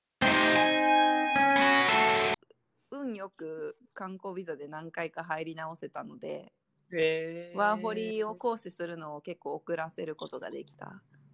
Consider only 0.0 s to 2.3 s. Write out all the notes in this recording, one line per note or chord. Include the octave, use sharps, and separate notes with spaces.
F2 C3 C4 D#4
G#5
C#4
B3 F#4
F#3 A3 A4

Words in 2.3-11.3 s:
運よく観光ビザで何回か入り直せたのでへーワーホリを行使するのを結構遅らせることができた。